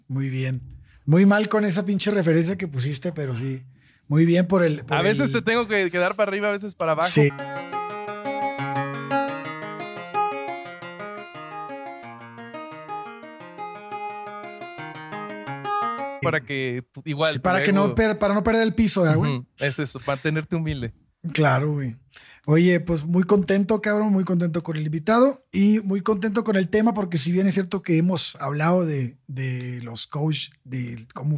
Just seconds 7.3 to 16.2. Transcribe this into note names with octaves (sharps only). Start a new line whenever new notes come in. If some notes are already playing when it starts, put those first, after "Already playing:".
Already playing: C#3
C#4
F3
G#4
G#3
G#3
C#4
C#4
C#3
C#3
A#3
C#4
D#3
D#3
G#3
F4
F3
G#4
C#4
F4
F3
F3
G#3
F4
D#3
G#4
C#4
F4
A#2
A#2
A#3
D#4
D#3
G#4
A#3
D#4
F3
G#4
G#3
G#4
G#3
G#3
F4
F4
D#3
D#3
G#3
D#4
C#3
G#4
A#3
C#4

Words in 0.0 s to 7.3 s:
Muy bien. Muy mal con esa pinche referencia que pusiste, pero sí. Muy bien por el. por A veces el- te tengo que quedar para arriba, a veces para abajo, Sí.